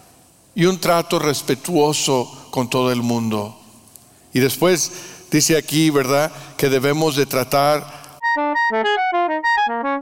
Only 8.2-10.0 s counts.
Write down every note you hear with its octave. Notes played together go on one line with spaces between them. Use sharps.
A#5
D4
A#5
A3
G#4
F#5
F4
D#4
A#5
G#5
A#3
C#4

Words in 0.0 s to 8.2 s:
y un trato respetuoso con todo el mundo. Y después dice aquí, ¿verdad?, que debemos de tratar